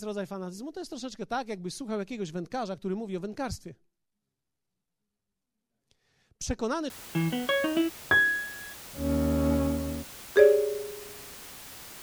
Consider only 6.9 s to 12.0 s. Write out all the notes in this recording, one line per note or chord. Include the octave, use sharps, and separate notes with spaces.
E3
B3
C#5
D#4
E4
G#6
D#2 C#4
G4 G#4 C#5 D5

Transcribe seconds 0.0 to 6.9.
rodzaj fanatyzmu, to jest troszeczkę tak, jakbyś słuchał jakiegoś wędkarza, który mówi o wędkarstwie. Przekonany